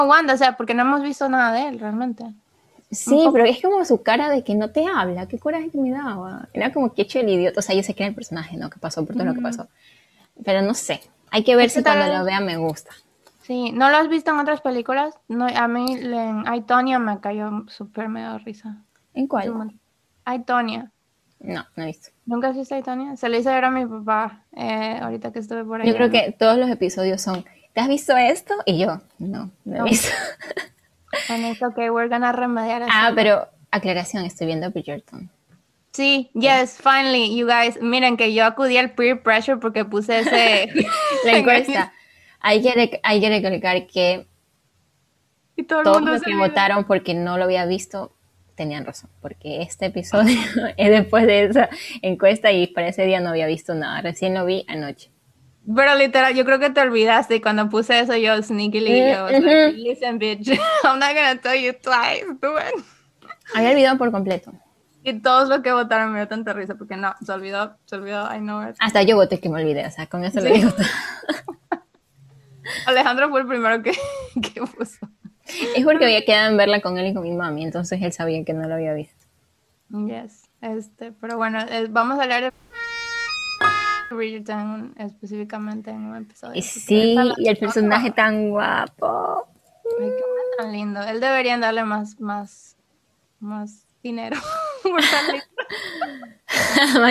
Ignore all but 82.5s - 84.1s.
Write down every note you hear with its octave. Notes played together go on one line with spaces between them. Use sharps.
A#4
D#6
F4 G#4 D#6 G#6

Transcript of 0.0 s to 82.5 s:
Wanda, o sea, porque no hemos visto nada de él realmente. Sí, pero es como su cara de que no te habla. Qué coraje que me daba. Era como que hecho el idiota. O sea, yo sé que era el personaje, ¿no? Que pasó por todo lo que pasó. Pero no sé. Hay que ver Es si cuando vez- lo vea me gusta. Sí, ¿no lo has visto en otras películas? No, a mí en I, Tonya me cayó súper me dio risa. ¿En cuál? I, Tonya. No, no he visto. ¿Nunca has visto I, Tonya? Se le hice ver a mi papá eh, ahorita que estuve por ahí. Yo creo que todos los episodios son, ¿te has visto esto? Y yo, no, no he visto. Bueno, es ok, we're gonna remediar eso. ah, pero aclaración, estoy viendo Bridgerton. Sí, yes, finally, you guys. Miren que yo acudí al peer pressure porque puse ese... La encuesta. Hay que, hay que recalcar que y todo el todos mundo los que votaron porque no lo había visto tenían razón, porque este episodio es después de esa encuesta y para ese día no había visto nada. Recién lo vi anoche. Pero literal, yo creo que te olvidaste y cuando puse eso yo sneakily, Mm, yo ujú. listen bitch, I'm not gonna tell you twice, it. Había olvidado por completo. Y todos los que votaron me dio tanta risa porque no, se olvidó, se olvidó, I know it. Hasta yo voté que me olvidé, o sea, con eso lo Sí. digo todo. Alejandro fue el primero que, que puso. Es porque había quedado en verla con él y con mi mami, entonces él sabía que no lo había visto. Yes, este, pero bueno, eh, vamos a hablar de